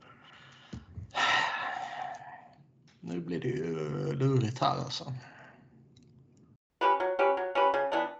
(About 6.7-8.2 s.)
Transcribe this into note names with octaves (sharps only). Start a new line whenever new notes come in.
C#4 G4 B4
F#3
C#4 G4 B4
F#3
C#4 G4 B4
C#3
E3 B3 D4